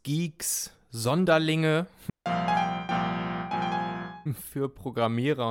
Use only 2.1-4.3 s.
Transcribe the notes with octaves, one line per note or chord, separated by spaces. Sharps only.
C2 A#2 F3 F5
G#5
G5
C2 A#2 F3 G5
C2 A#2 F3 G#5
G5
G#5